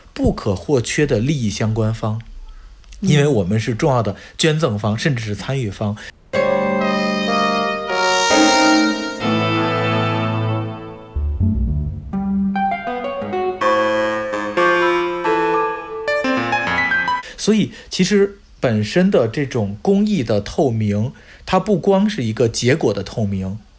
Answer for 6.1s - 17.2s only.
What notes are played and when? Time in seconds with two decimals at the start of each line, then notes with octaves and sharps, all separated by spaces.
6.33 D2 G3 C5 C#5
6.81 D#5
7.27 A#3
7.89 F#3 A#4
8.30 A3 C4 C#4 D#4
9.20 A2 E3 B3 A4
11.16 D2
11.40 F#2 A3
11.55 B1
11.67 D2
12.13 G3
12.56 G5
12.71 F5
12.87 B3
13.04 C#5
13.22 G#2
13.33 F#4
13.61 A2 C5 C#6
14.33 G#2
14.57 F3 C#6 D6 G6
14.82 B5 E6
15.24 E3 A4 A5
15.54 G#5 D6
16.08 D5
16.24 C4
16.37 A#2
16.52 G#5
16.67 F2
16.78 B6
16.91 G6
17.08 B5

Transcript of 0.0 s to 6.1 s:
不可或缺的利益相关方，因为我们是重要的捐赠方，甚至是参与方。